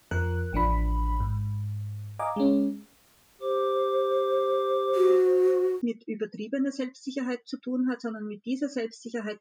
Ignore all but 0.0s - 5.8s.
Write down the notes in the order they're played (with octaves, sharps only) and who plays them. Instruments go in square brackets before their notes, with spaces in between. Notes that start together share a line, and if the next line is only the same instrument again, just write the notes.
[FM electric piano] F2 F3 A#4 F#6
A1 F3 D4 B5
G#2
D#5 F5 G#5 A#5 D6
G#3 C#4
[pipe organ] G4 D6 [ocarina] C5
[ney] F#4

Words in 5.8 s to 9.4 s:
mit übertriebener Selbstsicherheit zu tun hat, sondern mit dieser Selbstsicherheit,